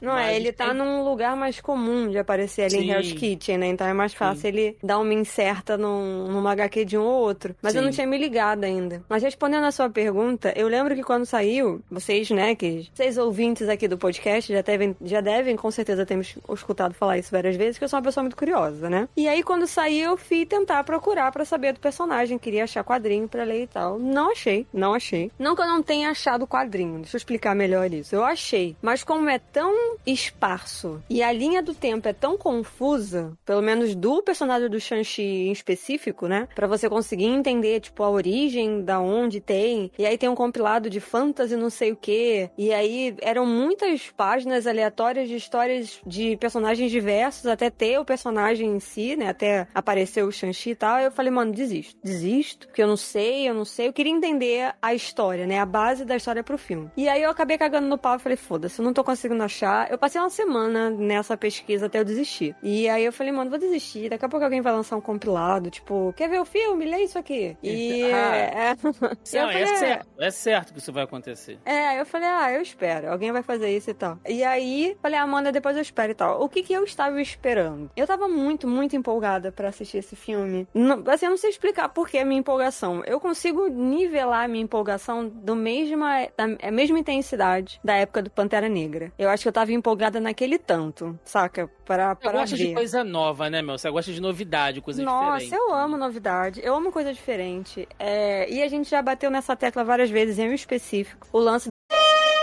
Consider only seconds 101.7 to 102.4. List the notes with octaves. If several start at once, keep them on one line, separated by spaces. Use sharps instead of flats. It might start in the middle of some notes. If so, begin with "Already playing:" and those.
D#5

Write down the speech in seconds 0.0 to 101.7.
Não é, Mas ele tá tem- num lugar mais comum de aparecer ali em Sim. Hell's Kitchen, né? Então é mais fácil ele dar uma incerta num, numa HQ de um ou outro. Mas eu Sim. não tinha me ligado ainda. Mas respondendo a sua pergunta, eu lembro que quando saiu, vocês, né, que vocês ouvintes aqui do podcast já devem, já devem com certeza ter escutado falar isso várias vezes, que eu sou uma pessoa muito curiosa, né? E aí quando saiu, eu fui tentar procurar pra saber do personagem, queria achar quadrinho pra ler e tal. Não achei, não achei. Não que eu não tenha achado quadrinho, deixa eu explicar melhor isso. Eu achei, mas como é tão esparso e a linha do tempo é tão confusa, pelo menos do personagem do Shang-Chi específico, né? Pra você conseguir entender, tipo, a origem da onde tem. E aí tem um compilado de fantasy não sei o que. E aí eram muitas páginas aleatórias de histórias de personagens diversos até ter o personagem em si, né? Até aparecer o Shang-Chi e tal. Eu falei, mano, desisto. Desisto, porque eu não sei, eu não sei. Eu queria entender a história, né? A base da história pro filme. E aí eu acabei cagando no pau e falei, foda-se, eu não tô conseguindo achar. Eu passei uma semana nessa pesquisa até eu desistir. E aí eu falei, mano, vou desistir. Daqui a pouco alguém vai lançar um compilado, tipo, quer ver o filme? Lê isso aqui. E. Ah. é, Não, falei, é certo, é certo que isso vai acontecer. é, eu falei, ah, eu espero. Alguém vai fazer isso e tal. E aí, falei, ah, Amanda, depois eu espero e tal. O que que eu estava esperando? Eu tava muito, muito empolgada pra assistir esse filme. Não, assim, eu não sei explicar por que a minha empolgação. Eu consigo nivelar a minha empolgação do mesma, da a mesma intensidade da época do Pantera Negra. Eu acho que eu tava empolgada naquele tanto, saca? Para, Você para gosta ver. de coisa nova, né, meu? Você gosta de novidade, coisa Nossa, diferente. eu amo novidade, eu amo coisa diferente. É, e a gente já bateu nessa tecla várias vezes, em um específico, o lance